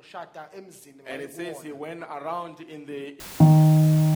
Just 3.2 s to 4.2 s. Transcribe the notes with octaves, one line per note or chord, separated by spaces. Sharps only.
D#3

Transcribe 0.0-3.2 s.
ukushada emzini And it says he went around in the,